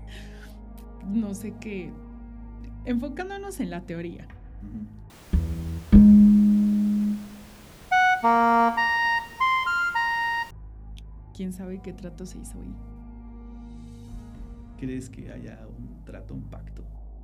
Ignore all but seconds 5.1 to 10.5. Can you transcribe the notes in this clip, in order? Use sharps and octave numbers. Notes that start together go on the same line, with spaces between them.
E2
G#3 D#4
F#5
A#3
A#5
C6
F6
A#5